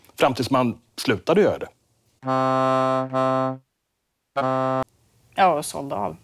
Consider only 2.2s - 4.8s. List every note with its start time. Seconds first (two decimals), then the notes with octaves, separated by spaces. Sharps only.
2.25 C3
3.12 C3
4.36 C#3
4.41 C3